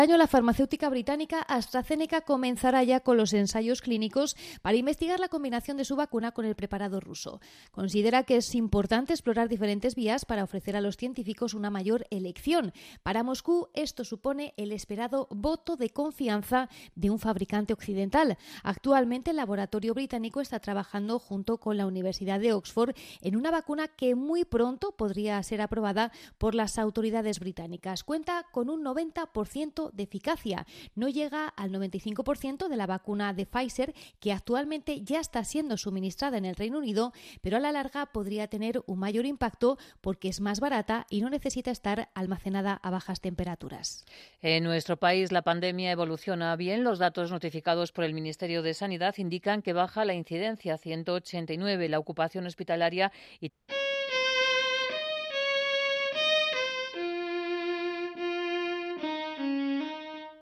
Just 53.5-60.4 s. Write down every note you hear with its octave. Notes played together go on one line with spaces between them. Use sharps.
C#5
C5
D#5
C#5
D#5
C5
F4
F4
D#4
C#4
D#4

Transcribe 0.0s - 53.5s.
año, la farmacéutica británica AstraZeneca comenzará ya con los ensayos clínicos para investigar la combinación de su vacuna con el preparado ruso. Considera que es importante explorar diferentes vías para ofrecer a los científicos una mayor elección. Para Moscú, esto supone el esperado voto de confianza de un fabricante occidental. Actualmente, el laboratorio británico está trabajando junto con la Universidad de Oxford en una vacuna que muy pronto podría ser aprobada por las autoridades británicas. Cuenta con un 90% de eficacia. No llega al 95% de la vacuna de Pfizer, que actualmente ya está siendo suministrada en el Reino Unido, pero a la larga podría tener un mayor impacto porque es más barata y no necesita estar almacenada a bajas temperaturas. En nuestro país la pandemia evoluciona bien. Los datos notificados por el Ministerio de Sanidad indican que baja la incidencia 189, la ocupación hospitalaria y